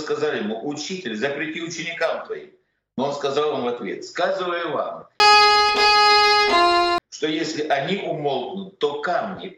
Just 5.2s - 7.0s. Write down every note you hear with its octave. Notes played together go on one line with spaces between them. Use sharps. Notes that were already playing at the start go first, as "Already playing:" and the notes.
Already playing: G#4
G#4
F4